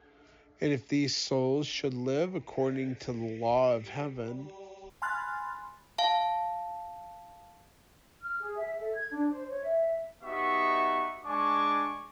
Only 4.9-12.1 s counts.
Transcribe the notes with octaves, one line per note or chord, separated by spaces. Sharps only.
G#5 B5 C6 F6 F#6 A6
F5 A5
F6
G#4
E5
A4
G#6
D4
C5
C#5
E5
B3 D#4 F#4 G4 E5 C#6
G#3 D4 G#5 C#6 D6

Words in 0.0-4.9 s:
And if these souls should live according to the law of heaven,